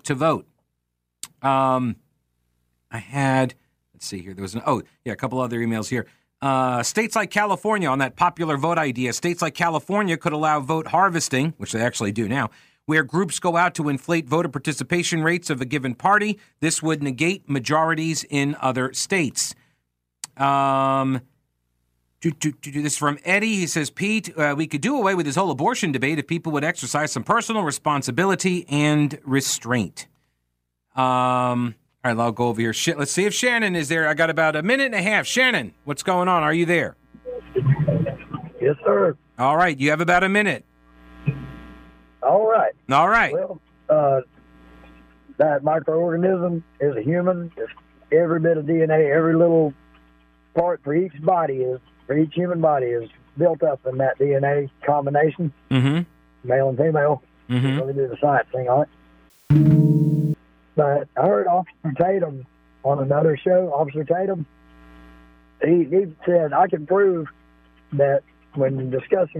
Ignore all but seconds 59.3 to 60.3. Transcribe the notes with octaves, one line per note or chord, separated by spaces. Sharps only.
D3
D#4
A3
E3
D3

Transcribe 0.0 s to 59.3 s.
to vote. Um, I had, let's see here. There was an, oh, yeah, a couple other emails here. Uh, states like California, on that popular vote idea, states like California could allow vote harvesting, which they actually do now, where groups go out to inflate voter participation rates of a given party. This would negate majorities in other states. Um, do, do, do, this from Eddie. He says, Pete, uh, we could do away with this whole abortion debate if people would exercise some personal responsibility and restraint. Um, all right, I'll go over here. Shit, let's see if Shannon is there. I got about a minute and a half. Shannon, what's going on? Are you there? Yes, sir. All right, you have about a minute. All right. All right. Well, uh, that microorganism is a human. It's every bit of DNA, every little part for each body is for each human body is built up in that DNA combination, Mm-hmm. male and female. Mm-hmm. Do the science thing on it.